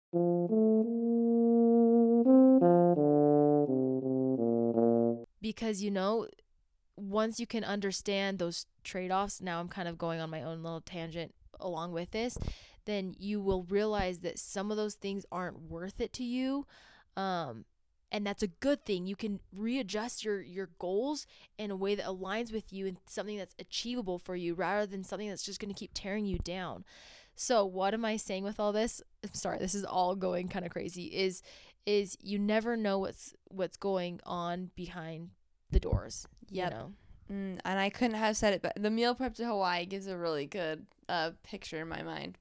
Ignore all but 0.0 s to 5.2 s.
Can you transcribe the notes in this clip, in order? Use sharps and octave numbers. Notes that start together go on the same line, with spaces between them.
F3
A3
A#3
C4
F3
D3
C3
C3
A#2
A#2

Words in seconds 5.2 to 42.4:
because you know once you can understand those trade offs. Now I'm kind of going on my own little tangent along with this then you will realize that some of those things aren't worth it to you. Um, and that's a good thing. You can readjust your your goals in a way that aligns with you and something that's achievable for you rather than something that's just going to keep tearing you down. So, what am I saying with all this? I'm sorry, this is all going kind of crazy. Is is you never know what's what's going on behind the doors. Yep. You know? Mm, and I couldn't have said it, but the meal prep to Hawaii gives a really good uh, picture in my mind.